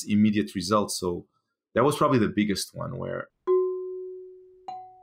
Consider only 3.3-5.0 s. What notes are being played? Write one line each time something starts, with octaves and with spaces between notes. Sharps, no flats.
F#4
F#5